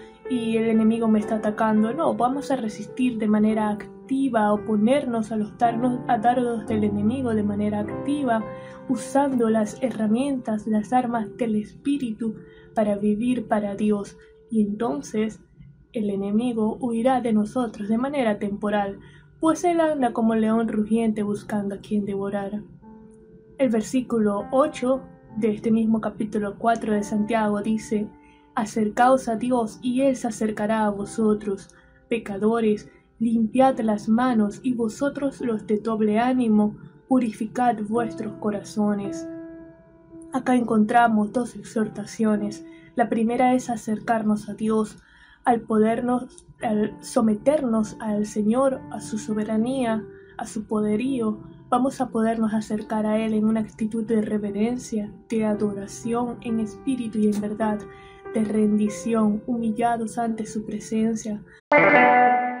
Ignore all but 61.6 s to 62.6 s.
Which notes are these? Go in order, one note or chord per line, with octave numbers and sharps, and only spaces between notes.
D4
E3
G3
D4
B3